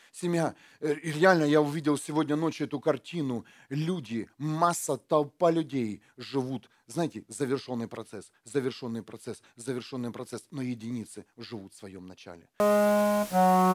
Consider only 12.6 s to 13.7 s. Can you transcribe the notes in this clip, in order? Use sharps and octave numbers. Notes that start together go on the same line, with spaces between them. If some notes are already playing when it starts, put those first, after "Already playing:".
Already playing: G#3
F#3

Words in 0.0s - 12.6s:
Семья, э, реально я увидел сегодня ночью эту картину. Люди, масса, толпа людей живут, знаете, завершенный процесс, завершенный процесс, завершенный процесс, но единицы живут в своем начале.